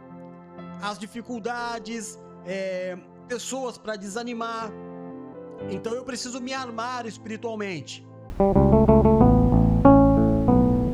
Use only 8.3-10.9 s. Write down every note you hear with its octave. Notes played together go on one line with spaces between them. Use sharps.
G3
C#2 G3
A3
C#2 A3
A3
A1 B3
A1
A1 C#4
A2
B1 B3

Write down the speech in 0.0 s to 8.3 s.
As dificuldades, é, pessoas para desanimar. Então eu preciso me armar espiritualmente.